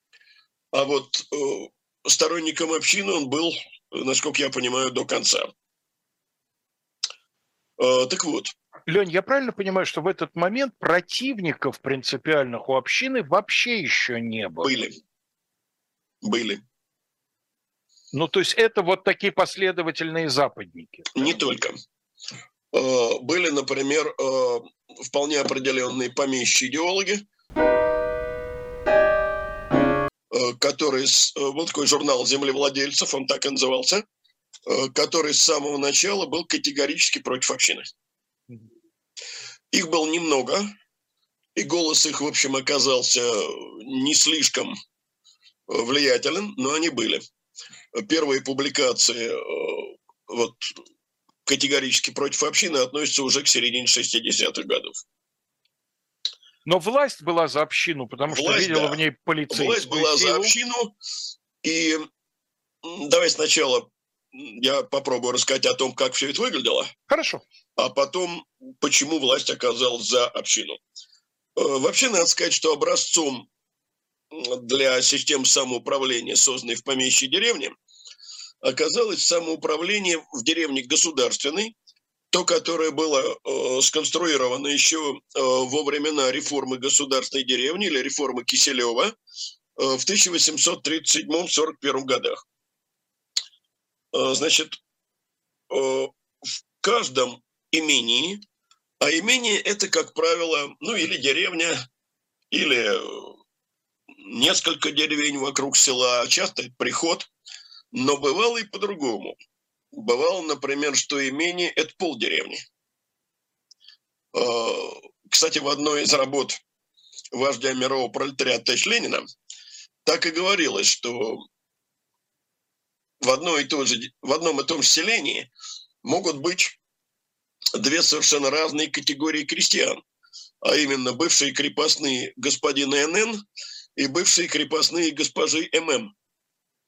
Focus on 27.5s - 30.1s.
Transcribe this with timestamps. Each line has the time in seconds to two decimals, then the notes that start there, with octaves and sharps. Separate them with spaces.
27.56 D#4 G4 B4
28.86 G4 D5 D#5 G#5
29.71 C#3 C#4 D4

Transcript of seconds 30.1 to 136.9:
э, которые... Был такой журнал землевладельцев, он так и назывался, который с самого начала был категорически против общины. Их было немного, и голос их, в общем, оказался не слишком влиятелен, но они были. Первые публикации вот, категорически против общины относятся уже к середине 60-х годов. Но власть была за общину, потому власть, что видела да. в ней полицейскую Власть была силу. за общину, и давай сначала я попробую рассказать о том, как все это выглядело. Хорошо. А потом, почему власть оказалась за общину. Э, вообще, надо сказать, что образцом для систем самоуправления, созданной в помещей деревне, оказалось самоуправление в деревне государственной, то, которое было э, сконструировано еще э, во времена реформы государственной деревни или реформы Киселева э, в 1837-41 годах. Э, значит, э, в каждом имении, а имение это, как правило, ну или деревня, или э, несколько деревень вокруг села, часто приход, но бывало и по-другому– Бывало, например, что имение– это полдеревни. А, кстати, в одной из работ вождя мирового пролетариата Товарища Ленина так и говорилось, что в, одной и той же, в одном и том же селении могут быть две совершенно разные категории крестьян, а именно бывшие крепостные господина НН и бывшие крепостные госпожи ММ.